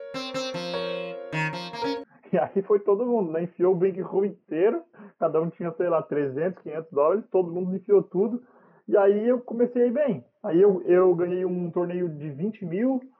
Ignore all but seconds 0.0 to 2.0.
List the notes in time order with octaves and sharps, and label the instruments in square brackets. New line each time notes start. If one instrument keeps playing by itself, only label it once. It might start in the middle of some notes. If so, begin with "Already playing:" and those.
Already playing: [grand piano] A#4 C#5
[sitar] C4
C4
F3
[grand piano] A#4 C#5
[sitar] D#3
F3
A#3
[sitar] C#4 [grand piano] A#4